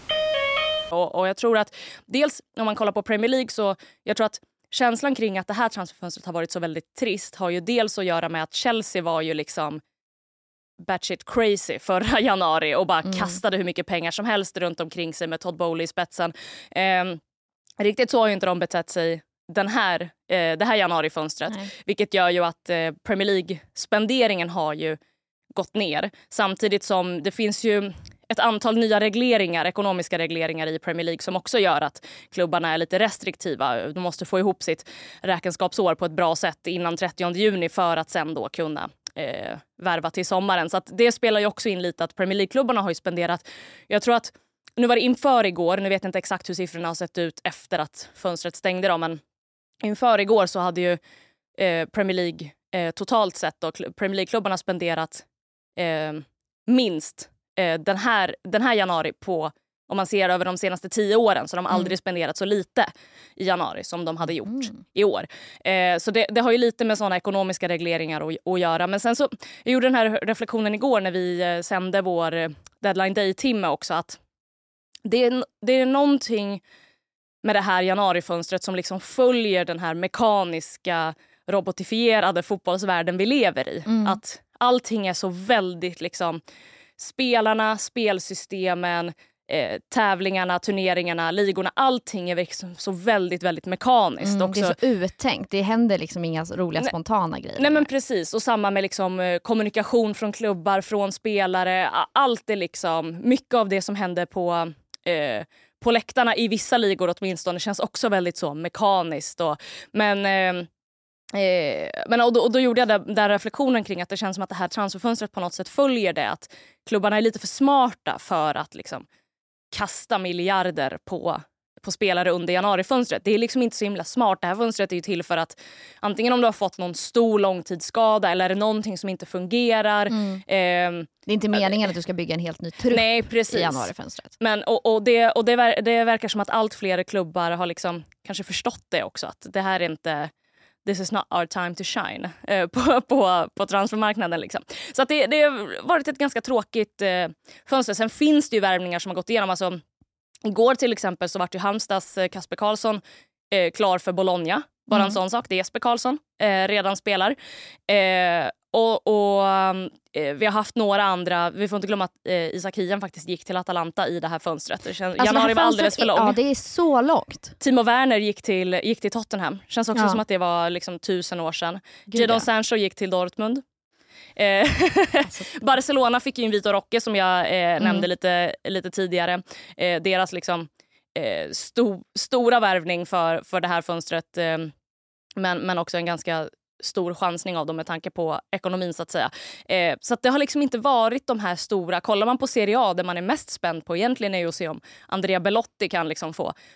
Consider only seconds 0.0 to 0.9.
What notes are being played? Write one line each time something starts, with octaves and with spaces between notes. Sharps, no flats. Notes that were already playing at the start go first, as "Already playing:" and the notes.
D#5
C#5
D#5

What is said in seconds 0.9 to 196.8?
Och, och jag tror att dels om man kollar på Premier League så jag tror att känslan kring att det här transferfönstret har varit så väldigt trist har ju dels att göra med att Chelsea var ju liksom batshit crazy förra januari och bara mm. kastade hur mycket pengar som helst runt omkring sig med Todd Bowley i spetsen. Eh, riktigt så har ju inte de betett sig den här, eh, det här januarifönstret. Nej. Vilket gör ju att eh, Premier League-spenderingen har ju gått ner. Samtidigt som det finns ju ett antal nya regleringar, ekonomiska regleringar i Premier League som också gör att klubbarna är lite restriktiva. De måste få ihop sitt räkenskapsår på ett bra sätt innan 30 juni för att sen då kunna eh, värva till sommaren. Så det spelar ju också in lite att Premier League-klubbarna har ju spenderat, jag tror att nu var det inför igår, nu vet jag inte exakt hur siffrorna har sett ut efter att fönstret stängde då, men inför igår så hade ju eh, Premier League eh, totalt sett då, Premier League-klubbarna spenderat eh, minst eh, den, här, den här januari på om man ser över de senaste tio åren så de har mm. aldrig spenderat så lite i januari som de hade gjort mm. i år. Eh, så det, det, har ju lite med såna ekonomiska regleringar att, att göra. Men sen så, jag gjorde den här reflektionen igår när vi eh, sände vår eh, deadline day-timme också att det är, det är någonting med det här januarifönstret som liksom följer den här mekaniska robotifierade fotbollsvärlden vi lever i. Mm. Att allting är så väldigt liksom spelarna, spelsystemen, eh, tävlingarna, turneringarna, ligorna. Allting är liksom så väldigt, väldigt mekaniskt. Mm, också. Det är så uttänkt. Det händer liksom inga roliga spontana grejer. Nej men precis. Och samma med liksom, eh, kommunikation från klubbar, från spelare. Allt är liksom, mycket av det som händer på eh, på läktarna i vissa ligor åtminstone känns också väldigt så mekaniskt. Och, men eh, Eh, men, och då, och, då, gjorde jag den, den reflektionen kring att det känns som att det här transferfönstret på något sätt följer det. Att klubbarna är lite för smarta för att liksom, kasta miljarder på, på spelare under januarifönstret. Det är liksom inte så himla smart. Det här fönstret är ju till för att antingen om du har fått någon stor långtidsskada eller är det någonting som inte fungerar. Mm. Eh, det är inte meningen att du ska bygga en helt ny trupp nej, precis. i januarifönstret. Men, och, och, det, och det, det verkar som att allt fler klubbar har liksom kanske förstått det också. Att det här är inte this is not our time to shine eh, på, på, på transfermarknaden. Liksom. Så att det, det har varit ett ganska tråkigt eh, fönster. Sen finns det ju värvningar som har gått igenom. Alltså, igår till exempel så vart ju Halmstads eh, Kasper Karlsson eh, klar för Bologna. Bara mm. en sån sak. Det är Jesper Karlsson. Eh, redan spelar. Och, och eh, Vi har haft några andra, vi får inte glömma att eh, Isak Hien faktiskt gick till Atalanta i det här fönstret. Det känns, alltså januari var alldeles för lång. Ja, det är så långt. Timo Werner gick till, gick till Tottenham. Känns också ja. som att det var liksom tusen år sedan. Gud, Jadon ja. Sancho gick till Dortmund. Eh, Barcelona fick ju in Vitor Roque som jag eh, Mm. nämnde lite, lite tidigare. Eh, deras liksom, eh, sto, stora värvning för, för det här fönstret. Eh, men, men också en ganska stor chansning av dem med tanke på ekonomin så att säga. Eh, så att det har liksom inte varit de här stora, kollar man på Serie A, det man är mest spänd på egentligen är ju att se om Andrea Belotti kan liksom få